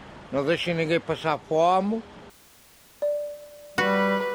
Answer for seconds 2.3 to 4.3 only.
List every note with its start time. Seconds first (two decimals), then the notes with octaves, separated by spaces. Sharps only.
3.02 D5
3.78 G3 F#4 B4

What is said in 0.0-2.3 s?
Não deixem ninguém passar fome,